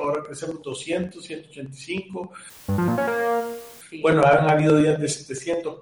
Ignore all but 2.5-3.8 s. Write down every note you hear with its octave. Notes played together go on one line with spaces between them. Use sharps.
G2
F3
A#2
C#4
A#3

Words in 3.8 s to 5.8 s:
bueno, han habido días de 700.